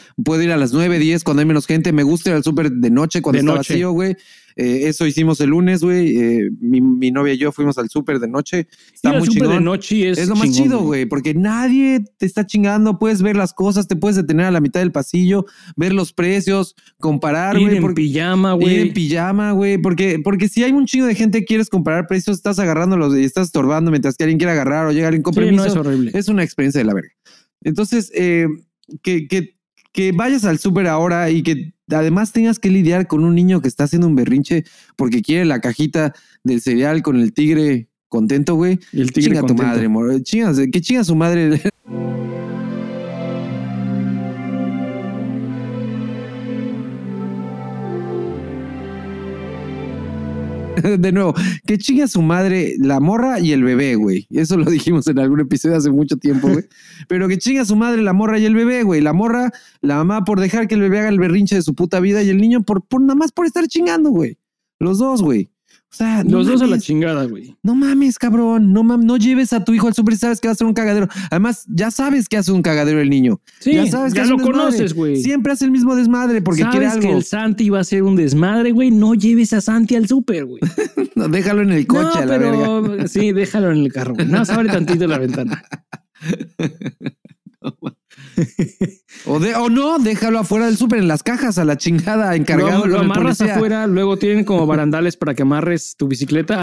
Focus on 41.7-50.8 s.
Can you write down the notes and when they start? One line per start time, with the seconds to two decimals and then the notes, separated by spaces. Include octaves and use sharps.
41.83 C3 F3 A3 C4 B4
42.23 C5
42.63 D5
43.03 E5
43.43 B2 G3 C4 F5
43.83 F5
44.23 D5
45.03 B2 A3 C4
45.43 B4
45.83 A4
46.63 C3 G3 B3
47.03 A4
47.42 G4
47.83 F4
48.23 E2 D3 G3 C4
48.62 G4
49.43 A4
49.82 F2 D3 A3 B4
50.23 B4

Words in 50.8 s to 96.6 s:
de nuevo, que chinga su madre la morra y el bebé, güey. Eso lo dijimos en algún episodio hace mucho tiempo, güey. Pero que chinga su madre la morra y el bebé, güey. La morra, la mamá por dejar que el bebé haga el berrinche de su puta vida y el niño por, por nada más por estar chingando, güey. Los dos, güey. O sea, no Los dos a la chingada, güey. No mames, cabrón. No mames, no lleves a tu hijo al súper si sabes que va a ser un cagadero. Además, ya sabes que hace un cagadero el niño. Sí, ya ya, sabes que hace lo conoces, güey. Siempre hace el mismo desmadre porque Sabes quiere algo. que el Santi va a ser un desmadre, güey. No lleves a Santi al súper, güey. No, déjalo en el coche no, a la verga. pero sí, déjalo en el carro, güey. No, abre tantito la ventana. O, de, o no, déjalo afuera del súper en las cajas a la chingada encargado. Lo, amarras policía. afuera, luego tienen como barandales para que amarres tu bicicleta.